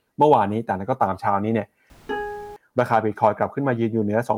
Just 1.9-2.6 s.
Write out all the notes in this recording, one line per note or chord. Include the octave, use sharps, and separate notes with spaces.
G#4